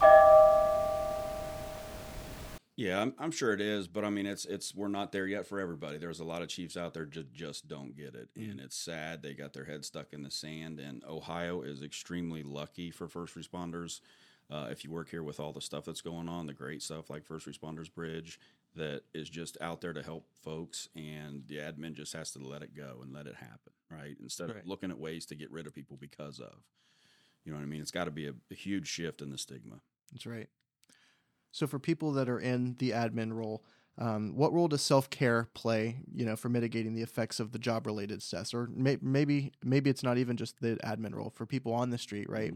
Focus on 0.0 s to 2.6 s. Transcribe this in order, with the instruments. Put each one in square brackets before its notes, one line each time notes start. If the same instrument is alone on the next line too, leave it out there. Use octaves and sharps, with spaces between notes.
[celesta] D#5 E5 G5 D6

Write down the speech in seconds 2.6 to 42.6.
Yeah, I'm, I'm sure it is, but I mean, it's it's we're not there yet for everybody. There's a lot of chiefs out there just just don't get it, and it's sad. They got their head stuck in the sand. And Ohio is extremely lucky for first responders. Uh, if you work here with all the stuff that's going on, the great stuff like First Responders Bridge, that is just out there to help folks, and the admin just has to let it go and let it happen, right? Instead Right. of looking at ways to get rid of people because of, you know what I mean? It's got to be a, a huge shift in the stigma. That's right. So for people that are in the admin role, um, what role does self care play? You know, for mitigating the effects of the job related stress, or may- maybe maybe it's not even just the admin role for people on the street, right?